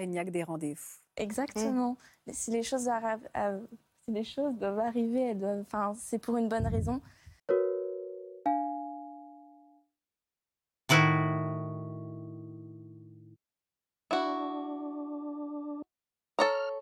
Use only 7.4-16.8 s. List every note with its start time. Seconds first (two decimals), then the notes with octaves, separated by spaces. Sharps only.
7.49 F#4 A#4 B4 C#5
8.46 D4 F5 G#5
10.89 A2 D#3 E4 F#4
14.11 D4 E4 F#4
16.39 A4 C#5 A#5 F6